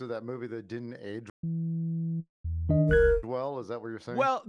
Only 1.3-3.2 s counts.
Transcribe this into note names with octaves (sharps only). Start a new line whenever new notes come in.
E3
E2
D#3 D4 D#5
E1 C2 A#4 F#6 G#6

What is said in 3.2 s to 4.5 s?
well? Is that what you're saying? Well,